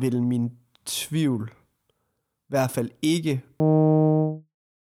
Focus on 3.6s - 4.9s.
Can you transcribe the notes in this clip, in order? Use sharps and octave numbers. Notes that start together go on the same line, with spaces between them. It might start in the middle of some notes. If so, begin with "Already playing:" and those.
Already playing: D#3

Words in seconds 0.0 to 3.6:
vil min tvivl i hvert fald ikke